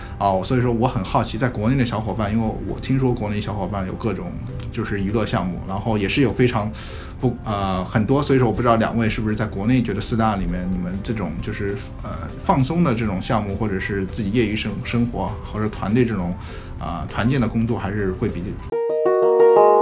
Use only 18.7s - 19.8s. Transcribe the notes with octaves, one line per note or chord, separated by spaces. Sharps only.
A#4
D#5
F#4
A#3
A#4
G#3